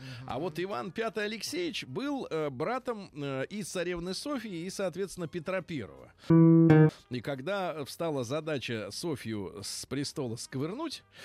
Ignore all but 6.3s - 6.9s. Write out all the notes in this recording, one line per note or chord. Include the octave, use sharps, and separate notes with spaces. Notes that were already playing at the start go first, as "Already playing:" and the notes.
Already playing: E3
D#3